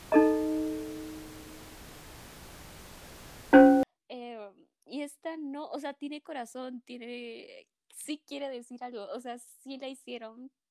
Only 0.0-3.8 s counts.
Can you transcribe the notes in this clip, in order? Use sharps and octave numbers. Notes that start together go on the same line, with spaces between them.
D#4 A4 D#5 A#5
C#4 F4 C5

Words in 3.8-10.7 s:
Eh, y esta no, o sea, tiene corazón, tiene, sí quiere decir algo, o sea, sí la hicieron